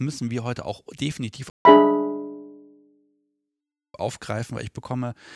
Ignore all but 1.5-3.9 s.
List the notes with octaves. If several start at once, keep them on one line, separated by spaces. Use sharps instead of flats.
D4 G#4 E5 B5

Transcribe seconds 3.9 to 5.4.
aufgreifen, weil ich bekomme